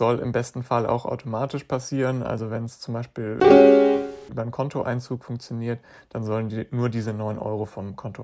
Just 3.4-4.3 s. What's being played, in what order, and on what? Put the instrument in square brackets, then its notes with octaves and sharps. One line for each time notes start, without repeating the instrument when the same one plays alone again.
[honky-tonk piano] F#4
G4
G#3
C#4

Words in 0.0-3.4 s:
soll im besten Fall auch automatisch passieren. Also wenn es zum Beispiel